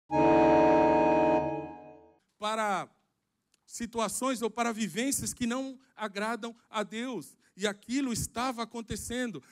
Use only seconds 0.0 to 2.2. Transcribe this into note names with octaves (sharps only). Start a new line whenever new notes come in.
E2 D3 D#4 G#5